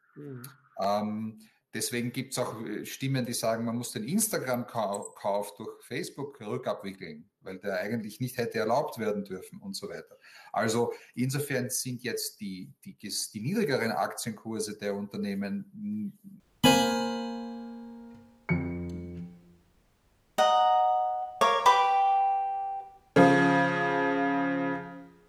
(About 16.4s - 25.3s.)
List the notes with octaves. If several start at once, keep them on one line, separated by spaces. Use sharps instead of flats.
A#3 C5 G#5 B5
F2 C#7
D#5 F#5 A#5
A#4 C#5 F5 D6
G4 B4 G5 D6
C#3 F3